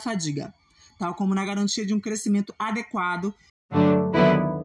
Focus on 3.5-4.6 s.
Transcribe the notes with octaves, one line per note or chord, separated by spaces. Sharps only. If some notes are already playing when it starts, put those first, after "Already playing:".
G2 D3 F#3 A3 D4
D#2 D3 F#3 B3 E4